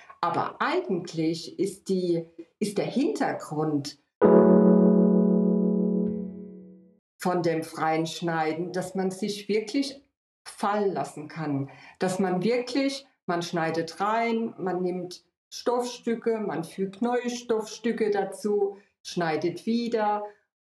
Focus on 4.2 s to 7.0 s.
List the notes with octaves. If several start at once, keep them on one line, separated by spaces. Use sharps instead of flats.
F#3 A3 E4 G#4 B4